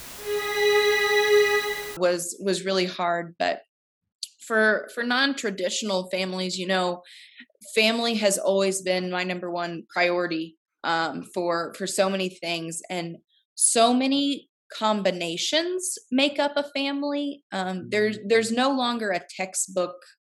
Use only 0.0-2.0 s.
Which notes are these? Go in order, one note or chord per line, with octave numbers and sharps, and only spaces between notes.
G#4 B6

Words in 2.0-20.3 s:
was was really hard but for for non-traditional families you know family has always been my number one priority um, for for so many things and so many combinations make up a family. Um, there's there's no longer a textbook